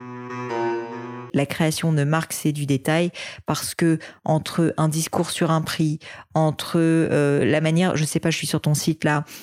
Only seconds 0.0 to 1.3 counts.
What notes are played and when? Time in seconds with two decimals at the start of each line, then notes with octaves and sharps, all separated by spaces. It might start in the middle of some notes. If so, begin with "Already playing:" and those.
Already playing: B2
0.29 B2
0.49 A#2
0.91 B2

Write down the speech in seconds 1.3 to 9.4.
La création de marque c'est du détail parce que entre un discours sur un prix, entre euh, la manière, je sais pas, je suis sur ton site là,